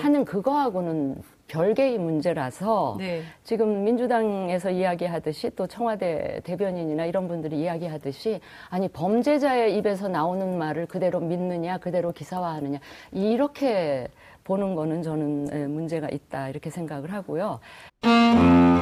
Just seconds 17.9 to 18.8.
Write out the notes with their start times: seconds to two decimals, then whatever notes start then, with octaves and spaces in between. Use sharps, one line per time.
18.04 A#3
18.37 F2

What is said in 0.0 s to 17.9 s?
하는 그거하고는 별개의 문제라서 네. 지금 민주당에서 이야기하듯이 또 청와대 대변인이나 이런 분들이 이야기하듯이 아니 범죄자의 입에서 나오는 말을 그대로 믿느냐 그대로 기사화하느냐 이렇게 보는 거는 저는 예, 문제가 있다 이렇게 생각을 하고요.